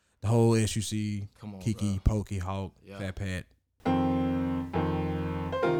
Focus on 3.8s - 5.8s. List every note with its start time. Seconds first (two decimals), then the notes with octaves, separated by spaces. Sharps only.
3.85 F2 D#3 C4
4.74 F2 D#3 C4
5.52 C5
5.63 C3 D#3 F4 A#4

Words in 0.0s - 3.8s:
the whole SUC, Come on, Keke, bro. Pokey, Hawk, Yeah. Fat Pat,